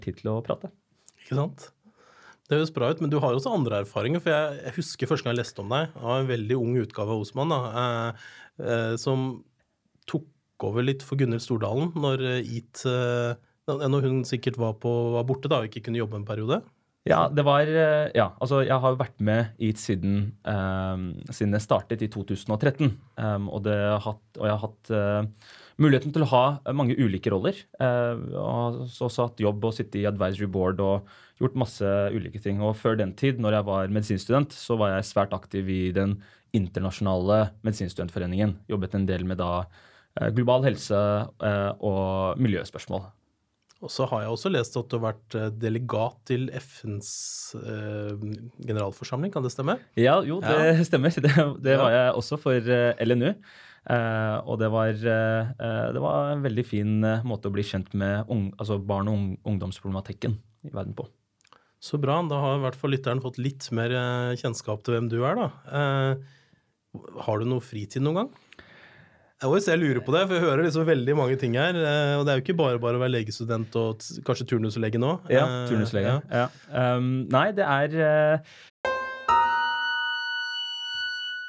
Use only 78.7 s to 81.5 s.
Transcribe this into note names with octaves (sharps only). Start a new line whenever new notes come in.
C5
A#5 D#6 E6 F#6